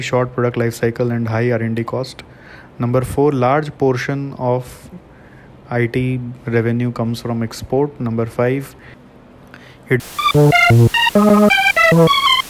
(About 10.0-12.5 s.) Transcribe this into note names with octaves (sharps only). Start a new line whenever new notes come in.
D6
D3
F5
A#2
A#5
G#3
G#3
G5
E5
E3
C#6
C6